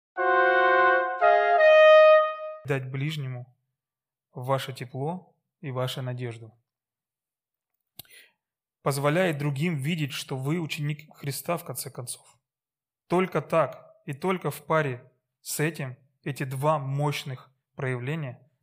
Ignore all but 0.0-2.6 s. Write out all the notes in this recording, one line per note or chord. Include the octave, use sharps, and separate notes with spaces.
F4 F#4 C5 F#5
G#4 D#5 F5
D#5